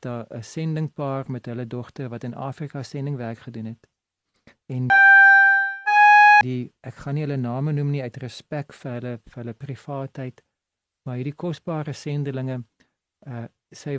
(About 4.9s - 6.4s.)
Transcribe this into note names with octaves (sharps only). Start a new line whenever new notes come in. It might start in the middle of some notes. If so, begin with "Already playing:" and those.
Already playing: G5
G#5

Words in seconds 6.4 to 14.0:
die ek gaan nie hulle name noem nie uit respek vir hulle vir hulle privaatheid maar hierdie kosbare sendelinge uh sy